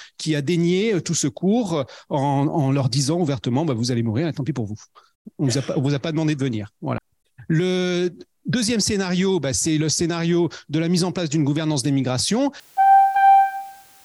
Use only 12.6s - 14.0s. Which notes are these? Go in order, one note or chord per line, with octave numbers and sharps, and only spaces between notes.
G5
G5